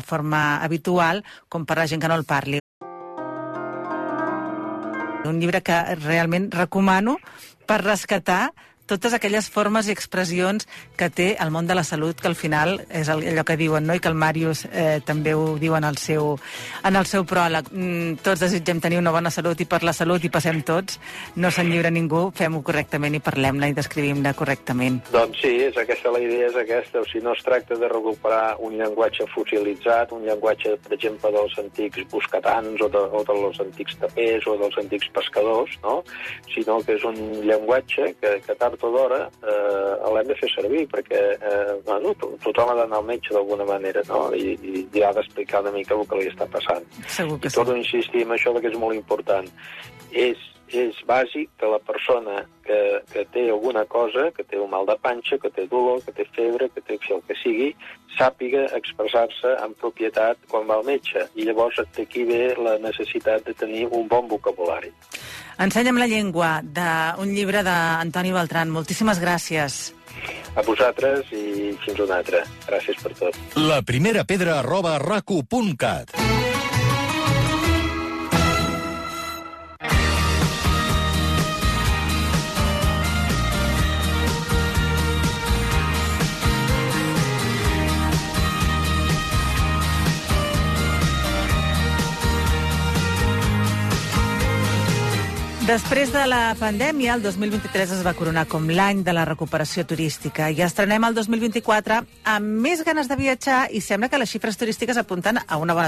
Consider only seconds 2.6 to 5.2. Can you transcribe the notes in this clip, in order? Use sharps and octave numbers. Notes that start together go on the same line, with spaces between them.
F3 G4
F3
C3 D#4
C3
A3 F4
F3
F4
C3 D#4
C3 D4
D#4
G3 F4
A2
A2
A2
C5
A2 A#4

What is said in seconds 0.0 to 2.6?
forma habitual com per la gent que no el parli.